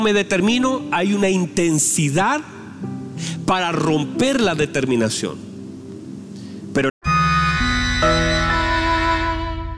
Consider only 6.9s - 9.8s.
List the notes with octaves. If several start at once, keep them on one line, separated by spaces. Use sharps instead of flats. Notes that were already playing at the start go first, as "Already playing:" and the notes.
D2 E3 C#4 F4 F#4 D#6
E1 A1 B3 B6
E3 D#5 E6
E4 A6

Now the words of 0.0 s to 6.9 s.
me determino, hay una intensidad para romper la determinación. Pero